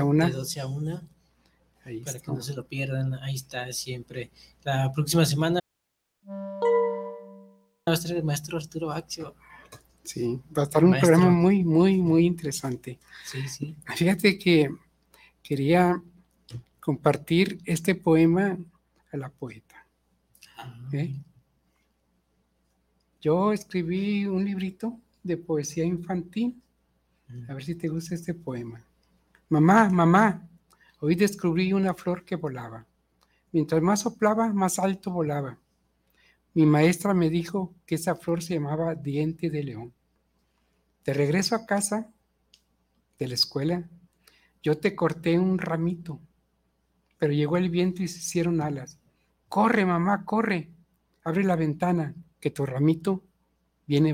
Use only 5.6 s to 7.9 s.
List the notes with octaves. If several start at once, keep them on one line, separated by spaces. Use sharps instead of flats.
G3
A#4 B5